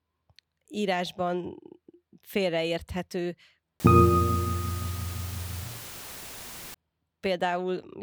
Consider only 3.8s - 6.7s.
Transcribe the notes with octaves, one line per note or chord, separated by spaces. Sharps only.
F2 A#2 D#6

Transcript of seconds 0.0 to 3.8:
írásban félreérthető.